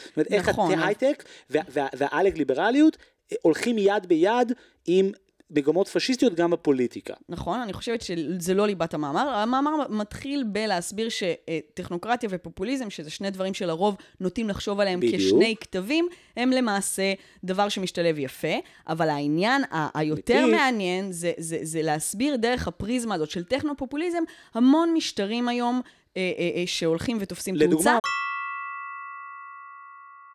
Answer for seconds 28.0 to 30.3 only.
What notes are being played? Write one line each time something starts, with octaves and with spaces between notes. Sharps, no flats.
C#6 D6 F6 B6 E7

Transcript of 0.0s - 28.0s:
זאת אומרת, איך נכון, אבל- ההייטק וה- וה- והעלק ליברליות אה, הולכים יד ביד עם מגמות פשיסטיות גם בפוליטיקה. נכון, אני חושבת שזה לא ליבת המאמר. המאמר מתחיל בלהסביר שטכנוקרטיה ופופוליזם, שזה שני דברים שלרוב נוטים לחשוב עליהם בדיוק. כשני כתבים, הם למעשה דבר שמשתלב יפה, אבל העניין ה- היותר אמיתי. מעניין זה, זה, זה להסביר דרך הפריזמה הזאת של טכנו-פופוליזם, המון משטרים היום. אה, אה, אה, שהולכים ותופסים תאוצה.